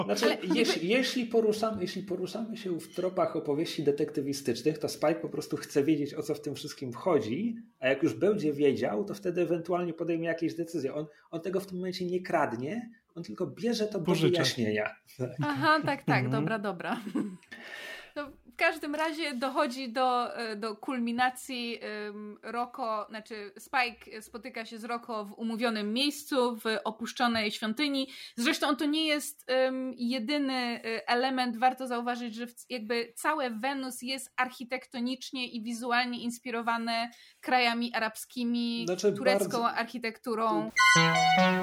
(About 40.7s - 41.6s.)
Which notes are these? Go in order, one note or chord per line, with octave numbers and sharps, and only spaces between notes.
C6 F#6 B6 C7
E3
F#5
F#3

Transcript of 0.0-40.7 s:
Znaczy, Ale jeśli, jeśli, poruszamy, jeśli poruszamy się w tropach opowieści detektywistycznych, to Spike po prostu chce wiedzieć, o co w tym wszystkim chodzi, a jak już będzie wiedział, to wtedy ewentualnie podejmie jakieś decyzje. On, on tego w tym momencie nie kradnie, on tylko bierze to Pożycza. do wyjaśnienia. Aha, tak, tak, mhm. dobra, dobra. No, w każdym razie dochodzi do, e, do kulminacji. Roko, znaczy Spike spotyka się z Roko w umówionym miejscu, w opuszczonej świątyni. Zresztą to nie jest um, jedyny e, element. Warto zauważyć, że jakby całe Wenus jest architektonicznie i wizualnie inspirowane krajami arabskimi, znaczy turecką bardzo, architekturą.